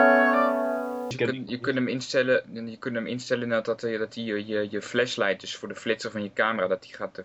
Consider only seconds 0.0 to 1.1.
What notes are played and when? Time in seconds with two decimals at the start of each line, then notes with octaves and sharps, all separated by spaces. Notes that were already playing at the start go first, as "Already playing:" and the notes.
Already playing: A3 B3 C#4 C#5
0.34 D5